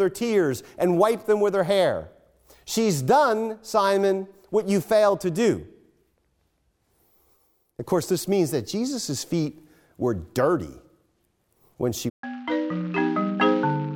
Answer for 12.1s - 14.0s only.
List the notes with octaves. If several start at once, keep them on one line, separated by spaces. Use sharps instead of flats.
B3
D#4 B4 D5
F3
B3 D#4 G4
G3
B3 D#4 G#4 C5
D3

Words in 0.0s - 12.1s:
her tears and wiped them with her hair. She's done, Simon, what you failed to do. Of course, this means that Jesus' feet were dirty when she